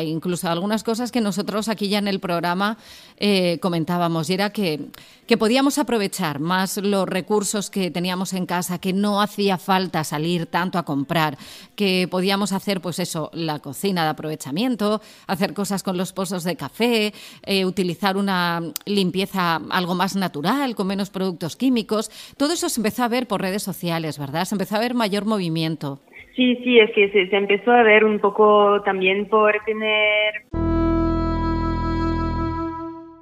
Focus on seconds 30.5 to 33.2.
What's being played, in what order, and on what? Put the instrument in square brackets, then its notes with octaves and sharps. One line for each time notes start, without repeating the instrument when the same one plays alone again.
[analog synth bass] E1 [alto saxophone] E4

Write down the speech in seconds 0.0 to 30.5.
incluso algunas cosas que nosotros aquí ya en el programa eh, comentábamos, y era que, que podíamos aprovechar más los recursos que teníamos en casa, que no hacía falta salir tanto a comprar, que podíamos hacer, pues eso, la cocina de aprovechamiento, hacer cosas con los pozos de café, eh, utilizar una limpieza algo más natural, con menos productos químicos. Todo eso se empezó a ver por redes sociales, ¿verdad? Se empezó a ver mayor movimiento. Sí, sí, es que se, empezó a ver un poco también por tener